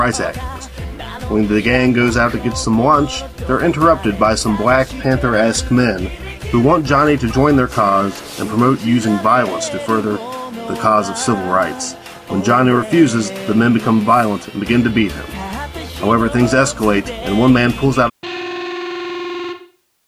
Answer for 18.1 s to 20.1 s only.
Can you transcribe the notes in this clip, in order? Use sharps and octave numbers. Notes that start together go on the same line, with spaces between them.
F4 F#4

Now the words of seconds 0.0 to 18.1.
rights activist. When the gang goes out to get some lunch, they're interrupted by some Black Panther esque men who want Johnny to join their cause and promote using violence to further the cause of civil rights. When Johnny refuses, the men become violent and begin to beat him. However, things escalate, and one man pulls out